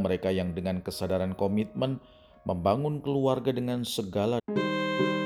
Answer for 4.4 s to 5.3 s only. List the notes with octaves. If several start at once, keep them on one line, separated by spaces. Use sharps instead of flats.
G#3
D#3 G3 C5
D#3 G3